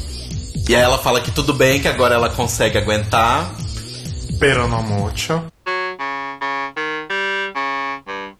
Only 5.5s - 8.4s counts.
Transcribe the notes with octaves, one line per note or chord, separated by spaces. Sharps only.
F#3
C#3
C#3
D#3
G3
C#3
G2